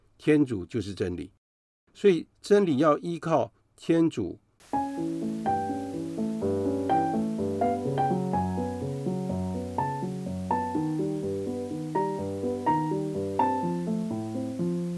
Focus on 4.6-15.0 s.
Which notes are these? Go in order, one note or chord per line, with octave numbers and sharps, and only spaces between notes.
C#4 G#5
E3
A3
G2 G5
C#4
E3
A3
G2
C#4
E3 G5
A3
G2
B3 F5
C#3
G5
F#3
F#2 G#5
B3
C#3
F#3
F#2
B3
C#3 A5
F#3
F#2
B3 A5
D#3
G3
G2
B3
D#3
G3 A#5
G2
B3
D#3 A#5
G3
G2
C4 A5
F3
A3
A2
C4
F3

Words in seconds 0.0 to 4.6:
天主就是真理，所以真理要依靠天主